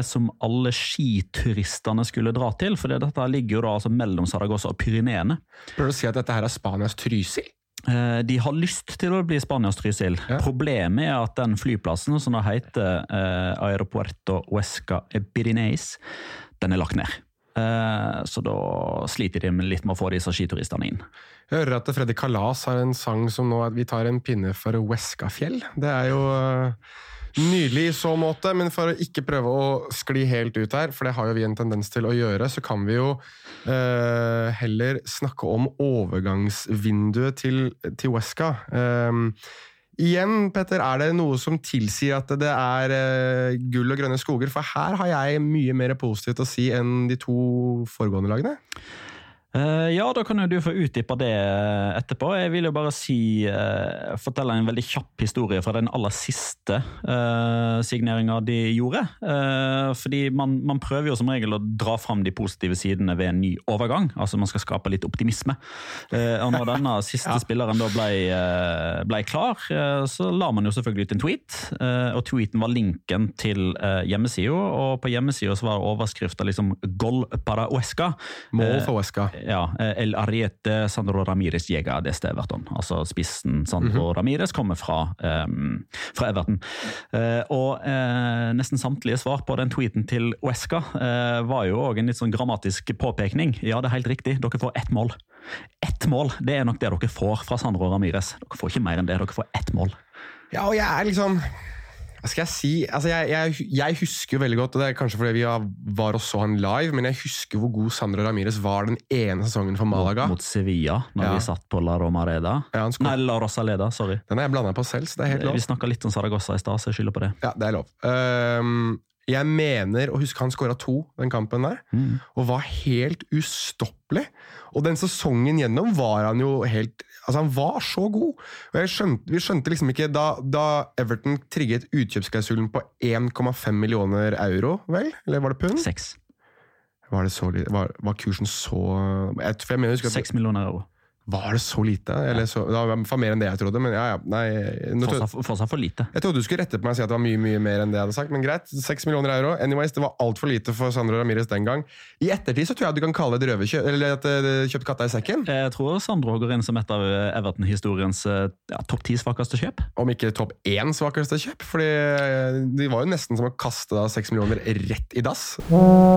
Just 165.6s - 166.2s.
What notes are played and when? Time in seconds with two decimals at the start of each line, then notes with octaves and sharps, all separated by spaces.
165.69 E3
165.76 F#3